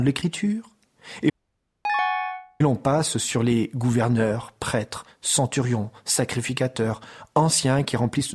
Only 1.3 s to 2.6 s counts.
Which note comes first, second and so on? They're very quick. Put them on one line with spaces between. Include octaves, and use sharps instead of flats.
G#5 A6 C#6 F#5